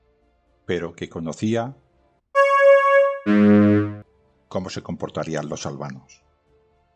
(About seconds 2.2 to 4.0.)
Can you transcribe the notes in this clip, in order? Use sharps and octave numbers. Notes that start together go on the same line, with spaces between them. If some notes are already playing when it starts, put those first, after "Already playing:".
C#5
G#2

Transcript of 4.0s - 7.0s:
cómo se comportarían los albanos.